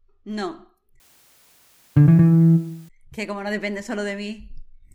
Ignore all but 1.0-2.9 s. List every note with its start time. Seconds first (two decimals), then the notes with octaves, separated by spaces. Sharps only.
1.97 D3
2.08 E3
2.19 E3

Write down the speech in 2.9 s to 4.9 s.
Que como no depende solo de mí,